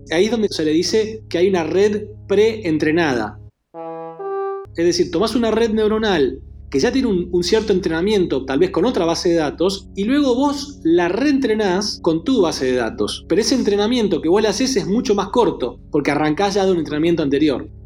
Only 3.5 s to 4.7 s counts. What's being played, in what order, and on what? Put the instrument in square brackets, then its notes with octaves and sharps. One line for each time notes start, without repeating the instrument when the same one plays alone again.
[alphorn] E3
G4